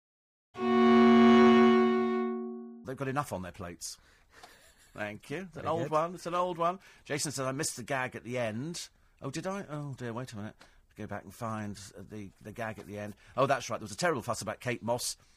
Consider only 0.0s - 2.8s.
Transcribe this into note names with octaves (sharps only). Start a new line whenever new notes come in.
A#3 F#4